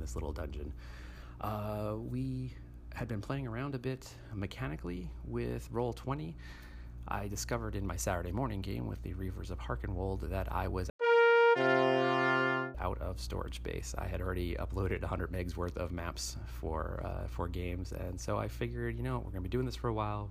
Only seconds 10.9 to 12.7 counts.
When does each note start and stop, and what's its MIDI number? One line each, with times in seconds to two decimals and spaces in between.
11.01 11.55 70
11.56 12.71 48
11.56 12.71 65